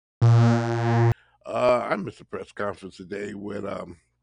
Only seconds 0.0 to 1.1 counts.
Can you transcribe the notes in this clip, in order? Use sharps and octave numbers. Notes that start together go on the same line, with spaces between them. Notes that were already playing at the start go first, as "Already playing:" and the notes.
A#2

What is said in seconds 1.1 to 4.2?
Uh, I missed a press conference today with um,